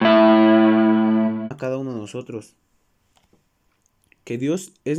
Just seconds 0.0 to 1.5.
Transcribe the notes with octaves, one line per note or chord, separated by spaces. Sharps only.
A2 E4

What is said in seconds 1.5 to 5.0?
a cada uno de nosotros. Que Dios es